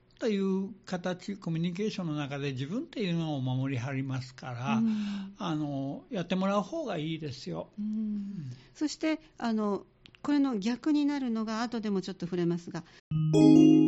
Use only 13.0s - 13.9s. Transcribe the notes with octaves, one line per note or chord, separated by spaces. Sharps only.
D#3
D#4 G#4
C4
F4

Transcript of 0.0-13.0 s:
という形、コミュニケーションの中で自分っていうのを守りはりますから、うん、あのやってもらう方がいいですよ。うん、そしてあのこれの逆になるのが、後でもちょっと触れますが、